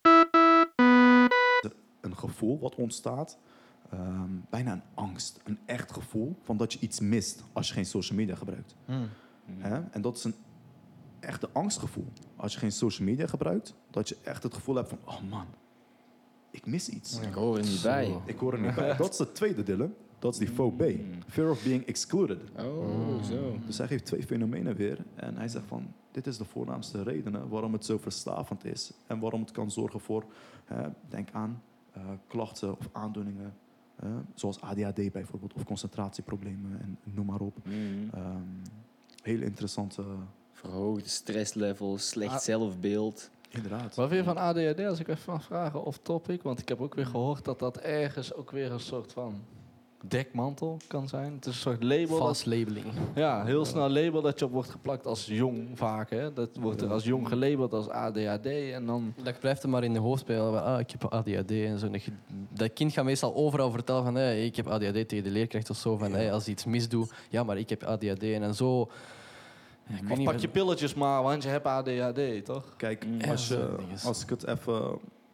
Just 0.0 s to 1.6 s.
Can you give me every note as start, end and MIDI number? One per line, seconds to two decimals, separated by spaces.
0.05 0.23 64
0.34 0.63 64
0.79 1.27 59
1.31 1.59 71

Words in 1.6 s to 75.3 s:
er een gevoel wat ontstaat. ehm, bijna een angst. Een echt gevoel van dat je iets mist als je geen social media gebruikt. Hè? En dat is een echte angstgevoel. Als je geen social media gebruikt, dat je echt het gevoel hebt van, oh man, ik mis iets. Ik hoor er niet bij. Ik hoor er niet bij. Dat is het tweede dille. Dat is die phobie. Fear of being excluded. Oh, zo. Dus hij geeft twee fenomenen weer. En hij zegt van, dit is de voornaamste redenen waarom het zo verstavend is. En waarom het kan zorgen voor, hè, denk aan eh, klachten of aandoeningen. hè, zoals ADHD bijvoorbeeld, of concentratieproblemen en noem maar op. Mm. Ehm heel interessante, Verhoogde stresslevels, slecht Ah. zelfbeeld. inderdaad. Wat vind je van ADHD als ik even mag vragen? Of topic? Want ik heb ook weer gehoord dat dat ergens ook weer een soort van dekmantel kan zijn. Het is een soort label. False labeling. ja, heel snel label dat je op wordt geplakt als jong vaak. Hè? Dat wordt er als jong gelabeld als ADHD. En dan... Dat blijft er maar in de hoofd spelen. Ah, ik heb ADHD en zo. Dat, kind gaat meestal overal vertellen van hey, ik heb ADHD tegen de leerkracht of zo. Van, hey, als hij iets misdoet, ja, maar ik heb ADHD. En zo... Ik weet Of niet pak wat- je pilletjes maar, want je hebt ADHD, toch? Kijk, als, je, als ik het even